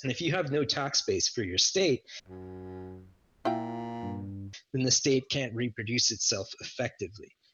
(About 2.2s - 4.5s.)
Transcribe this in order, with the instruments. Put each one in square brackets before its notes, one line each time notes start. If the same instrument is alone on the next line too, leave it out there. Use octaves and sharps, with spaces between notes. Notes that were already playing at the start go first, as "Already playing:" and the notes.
[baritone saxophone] F#2
[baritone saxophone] A#2 [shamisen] E4 F4 G5
[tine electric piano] G2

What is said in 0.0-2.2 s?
And if you have no tax base for your state,